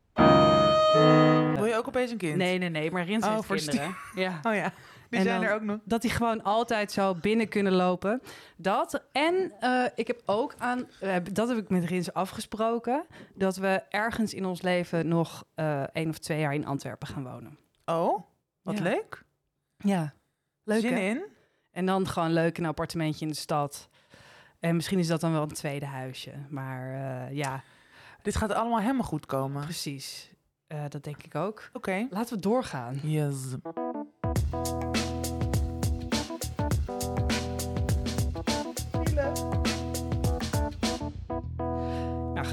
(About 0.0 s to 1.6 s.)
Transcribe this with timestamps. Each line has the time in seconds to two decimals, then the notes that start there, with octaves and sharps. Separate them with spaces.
0.18 C#2 F#2 D#3 D#5
0.95 D#3 B3 A4